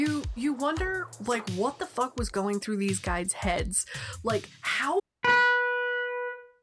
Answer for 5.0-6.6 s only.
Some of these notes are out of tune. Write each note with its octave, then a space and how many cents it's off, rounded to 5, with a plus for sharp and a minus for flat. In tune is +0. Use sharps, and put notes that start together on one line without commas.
B4 -15